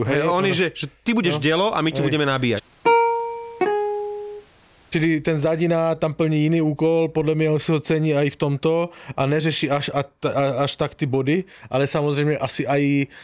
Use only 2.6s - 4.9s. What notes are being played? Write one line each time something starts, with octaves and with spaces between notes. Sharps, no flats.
A#4
F#4
G#4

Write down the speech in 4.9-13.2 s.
Čili ten Zadina tam plní jiný úkol, podle mě on si ho cení i v tomto a neřeší až, a, a, až tak ty body, ale samozřejmě asi i